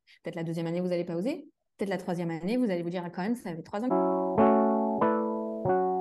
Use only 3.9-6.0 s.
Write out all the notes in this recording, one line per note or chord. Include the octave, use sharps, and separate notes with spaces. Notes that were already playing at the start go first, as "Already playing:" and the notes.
Already playing: F#3 C#4 E4
A3 C#4 F#4 A4
A3 E4 B4 D5
F#3 C#4 F#4